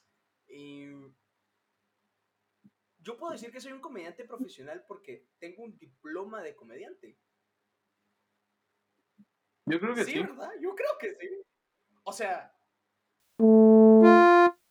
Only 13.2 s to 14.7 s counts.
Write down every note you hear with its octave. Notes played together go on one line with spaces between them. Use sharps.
A3
F4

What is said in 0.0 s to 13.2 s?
Y yo puedo decir que soy un comediante profesional porque tengo un diploma de comediante. Yo creo que sí. Sí, ¿verdad? Yo creo que sí. O sea,